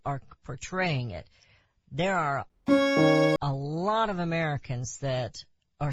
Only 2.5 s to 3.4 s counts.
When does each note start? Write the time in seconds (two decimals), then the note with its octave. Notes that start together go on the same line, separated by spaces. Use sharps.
2.68 C#4 C#5
2.97 D#3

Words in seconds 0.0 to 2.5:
are portraying it. There are